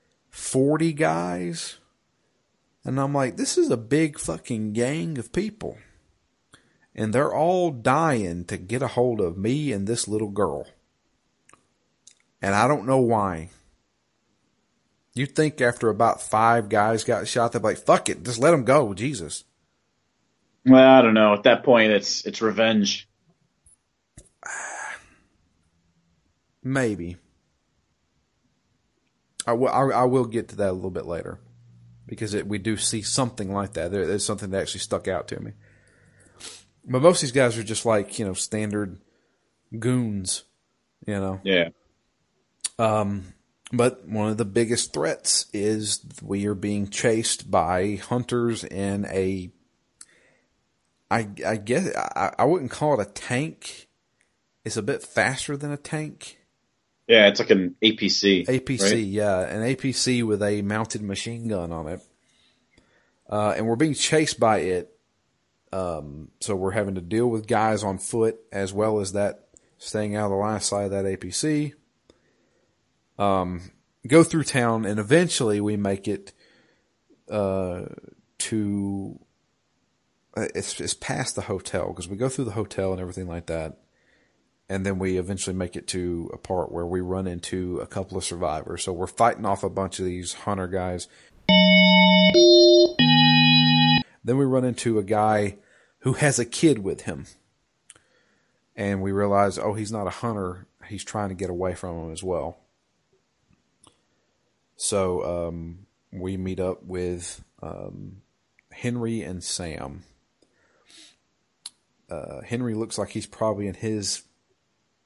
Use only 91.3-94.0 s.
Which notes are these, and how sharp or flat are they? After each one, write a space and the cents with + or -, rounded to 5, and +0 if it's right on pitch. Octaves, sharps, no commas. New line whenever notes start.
F#3 +0 D#5 +0 A5 +20
F4 +0 D#5 -35
D#3 +0 B3 +0 G#5 +0